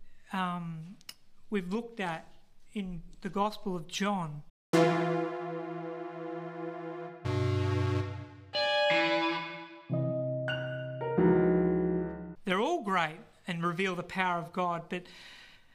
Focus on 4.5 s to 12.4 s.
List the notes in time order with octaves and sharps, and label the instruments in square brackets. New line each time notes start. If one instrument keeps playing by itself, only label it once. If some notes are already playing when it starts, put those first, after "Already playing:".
[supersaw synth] E3 F4
[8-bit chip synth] G2 B2
[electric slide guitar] D5 [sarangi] G#5
[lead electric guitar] E3
[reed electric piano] C3 E3 D#5
[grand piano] F#6 F7
A#4
[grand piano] C#2 E3 [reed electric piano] F3 D#4 F#4